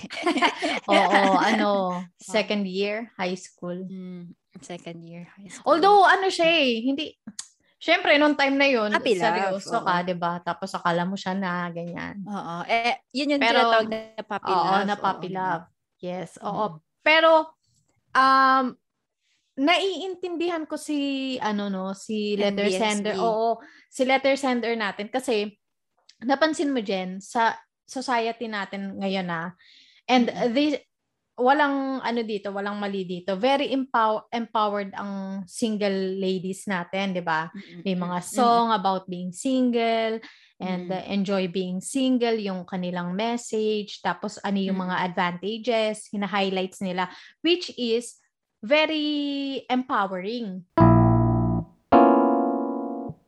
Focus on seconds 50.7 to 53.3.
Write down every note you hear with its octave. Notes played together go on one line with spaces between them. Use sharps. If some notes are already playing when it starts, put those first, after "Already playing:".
A#1 E4
A#3 B3 C#4 E4 F4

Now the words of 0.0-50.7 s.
eh. Oo, ano, second year high school. Mm, second year high school. Although, ano siya eh, hindi, syempre, nung time na yun, Happy love, seryoso oo. ka, di ba? Tapos akala mo siya na, ganyan. Oo. Eh, yun yung Pero- tinatawag na puppy Oo, love. na puppy oo. love. Yes, oo. Mm. Pero, um, naiintindihan ko si, ano no, si letter NBSB. sender. Oo, si letter sender natin. Kasi, napansin mo, Jen, sa society natin ngayon na, and Mm. this, walang ano dito, walang mali dito. Very empow- empowered ang single ladies natin, 'di ba? May mga song about being single and uh, enjoy being single, yung kanilang message, tapos ano yung mga advantages, hina-highlights nila which is very empowering.